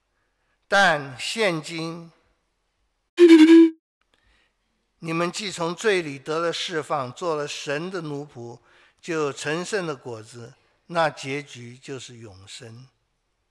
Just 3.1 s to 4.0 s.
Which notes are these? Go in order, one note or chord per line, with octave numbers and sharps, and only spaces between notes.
F4
E4
D#4
E4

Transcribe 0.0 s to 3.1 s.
但现今